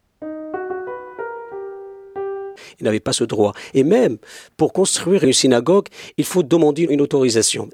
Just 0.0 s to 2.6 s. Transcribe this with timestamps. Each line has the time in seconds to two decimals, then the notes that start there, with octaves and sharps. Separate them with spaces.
0.22 D#4
0.54 F#4
0.70 F#4
0.87 B4
1.19 A#4
1.52 G4
2.16 G4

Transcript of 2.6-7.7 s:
il n'avait pas ce droit. Et même pour construire une synagogue, il faut demander une autorisation.